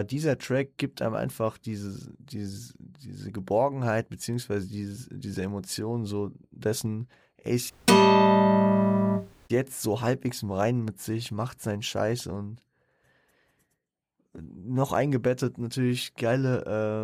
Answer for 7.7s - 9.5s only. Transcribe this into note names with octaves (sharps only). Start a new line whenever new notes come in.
A2 G3 D#5 A5